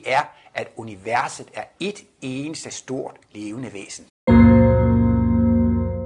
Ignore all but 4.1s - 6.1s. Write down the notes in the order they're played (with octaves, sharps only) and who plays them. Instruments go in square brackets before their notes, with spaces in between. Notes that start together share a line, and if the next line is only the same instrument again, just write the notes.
[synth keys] C#2 F#2 A#2 F3 A#3 C5